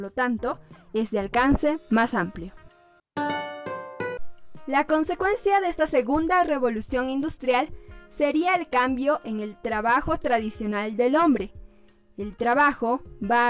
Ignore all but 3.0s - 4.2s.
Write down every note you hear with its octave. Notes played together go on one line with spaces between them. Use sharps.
D4
F#5
C5
B4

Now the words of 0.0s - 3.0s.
lo tanto, es de alcance más amplio.